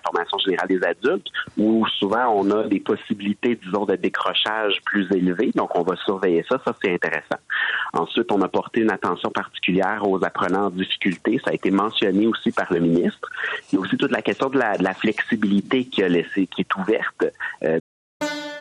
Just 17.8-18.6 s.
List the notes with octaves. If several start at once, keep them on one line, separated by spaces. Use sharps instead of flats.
D4